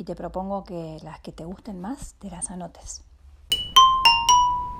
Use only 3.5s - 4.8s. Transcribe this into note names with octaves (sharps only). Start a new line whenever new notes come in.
F#7
C6
A#5
B5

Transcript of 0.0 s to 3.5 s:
te propongo que las que te gusten más te las anotes